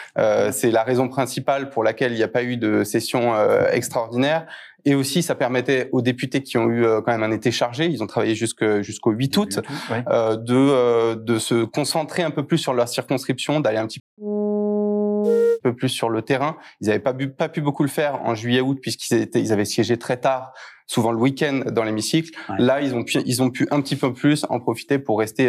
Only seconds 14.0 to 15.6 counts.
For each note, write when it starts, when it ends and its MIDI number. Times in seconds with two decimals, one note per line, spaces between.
14.20 15.52 56
15.25 15.52 70